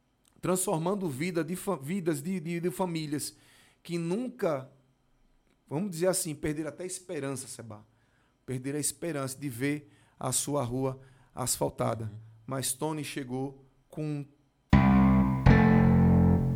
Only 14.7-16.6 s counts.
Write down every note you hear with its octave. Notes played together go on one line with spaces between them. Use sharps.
C2
F1 A3